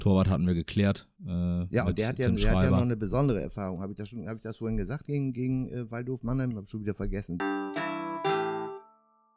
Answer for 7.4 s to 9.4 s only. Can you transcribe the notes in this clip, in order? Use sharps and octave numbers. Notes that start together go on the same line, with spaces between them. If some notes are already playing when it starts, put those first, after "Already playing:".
Already playing: G2 G4
G2 E3 E4
A2 E3 G4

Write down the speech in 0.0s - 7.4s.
Torwart hatten wir geklärt. Äh, ja, und der hat ja, der hat ja noch eine besondere Erfahrung. Habe ich das schon, habe ich das vorhin gesagt gegen gegen äh, Waldhof Mannheim? Habe schon wieder vergessen.